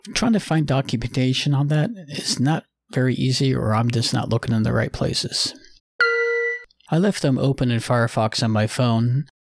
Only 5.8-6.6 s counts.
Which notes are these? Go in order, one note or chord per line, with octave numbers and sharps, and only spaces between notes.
A#4 F6 B6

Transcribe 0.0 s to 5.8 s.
trying to find documentation on that is not very easy, or I'm just not looking in the right places.